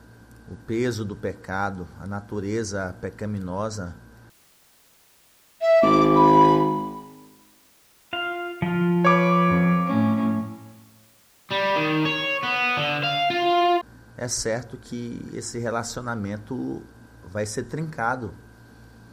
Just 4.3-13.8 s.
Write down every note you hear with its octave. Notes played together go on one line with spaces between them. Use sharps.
E5
G#1 D6
B5
F4 F5
F3 F4
B4 C#5 D6
F2
A2 C#4
G3
D#3
C#5
B3
D3
F5
F4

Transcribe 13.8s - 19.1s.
é certo que esse relacionamento vai ser trincado.